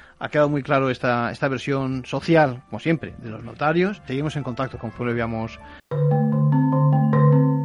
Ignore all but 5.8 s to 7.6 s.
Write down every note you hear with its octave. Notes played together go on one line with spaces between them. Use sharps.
D3 B4
A3
D3
C4
D3
A3
D3 B4
C4